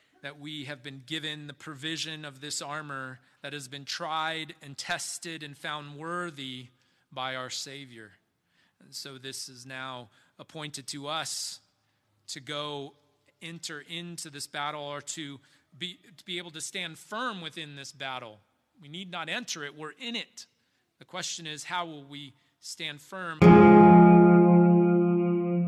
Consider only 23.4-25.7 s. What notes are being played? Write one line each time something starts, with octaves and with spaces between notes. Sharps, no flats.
F3 G#3 G#4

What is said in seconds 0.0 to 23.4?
that we have been given the provision of this armor that has been tried and tested and found worthy by our Savior. And so this is now appointed to us to go enter into this battle or to be, to be able to stand firm within this battle. We need not enter it, we're in it. The question is, how will we stand firm?